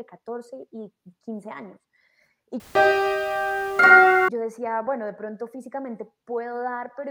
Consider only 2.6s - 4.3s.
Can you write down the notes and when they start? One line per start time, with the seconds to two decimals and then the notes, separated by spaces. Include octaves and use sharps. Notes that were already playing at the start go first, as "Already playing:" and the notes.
2.75 G4 D#5 G5
3.79 F#4 F5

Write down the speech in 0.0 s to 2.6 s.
14 y 15 años. Y